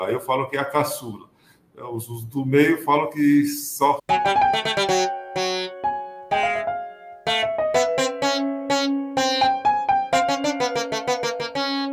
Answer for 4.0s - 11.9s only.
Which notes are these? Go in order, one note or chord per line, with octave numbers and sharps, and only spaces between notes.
F#3 G#5
G3 G5
G#5
G5
A3
A3
G3
F#3
F#3
G#5
G#3 G5
F5
E5
F5
A3 F5
E5
D#5
B3 E5
C4
C#4
C#4
C4 G5
G5
G#5
G5
C4 F5
C#4
D4
B3
A#3
A3
B3
A#3
A#3
C#4